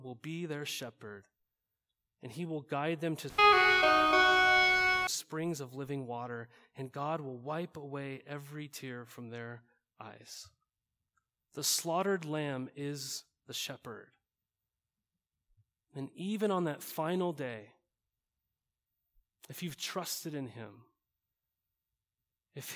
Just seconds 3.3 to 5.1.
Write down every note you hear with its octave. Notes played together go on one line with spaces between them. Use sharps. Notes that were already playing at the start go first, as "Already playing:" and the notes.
G#4
F#4
D#4
F#4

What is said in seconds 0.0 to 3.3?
will be their shepherd, and he will guide them to